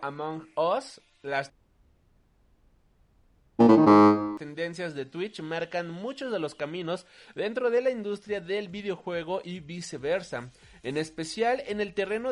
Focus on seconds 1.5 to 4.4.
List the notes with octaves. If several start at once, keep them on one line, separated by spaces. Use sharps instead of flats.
A#2
A2
D#3
G#2